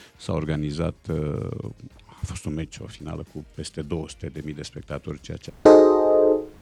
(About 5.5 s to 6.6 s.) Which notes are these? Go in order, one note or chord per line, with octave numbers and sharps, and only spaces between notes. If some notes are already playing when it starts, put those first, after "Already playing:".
D#4 F#4 G#4 A4 C5 D#5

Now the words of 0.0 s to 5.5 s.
s-a organizat, uh, a fost un meci, o finală cu peste 200 de mii de spectatori, ceea ce